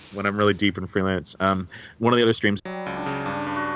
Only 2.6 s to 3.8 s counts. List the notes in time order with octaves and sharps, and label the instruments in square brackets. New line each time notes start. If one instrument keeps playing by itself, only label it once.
[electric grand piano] F#3 [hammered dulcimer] G3
[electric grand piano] C#2
[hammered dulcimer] D4
[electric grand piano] C#3
[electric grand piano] G2 [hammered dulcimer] D4
[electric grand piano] G2
[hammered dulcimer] F#4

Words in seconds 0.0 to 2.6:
when I'm really deep in freelance. Um, one of the other streams